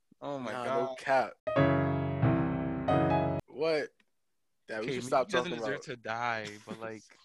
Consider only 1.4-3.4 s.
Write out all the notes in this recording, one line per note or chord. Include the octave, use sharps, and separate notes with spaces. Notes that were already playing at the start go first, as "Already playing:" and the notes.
D#5
F#2 C#3 E3 C#5 E5
C2 C3 E3
F#2 C#3 E3 D#5 F#5
E5 G#5